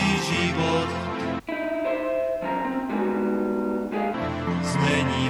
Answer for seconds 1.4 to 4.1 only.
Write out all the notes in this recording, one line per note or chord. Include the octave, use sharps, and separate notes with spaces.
D#4 E4
C5 E5 C6
F3 F#3 C#4 C5 D#5 A#5
C4
G3 G#3 B3 C#4 D#4 F#4
G#3 G4 G#4 D#5 F5